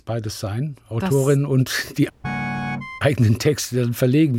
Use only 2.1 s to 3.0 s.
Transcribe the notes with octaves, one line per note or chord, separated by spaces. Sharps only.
C#3 G3 A#3 F#5 G#5 C#6
C6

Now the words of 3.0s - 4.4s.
eigenen Texte dann verlegen.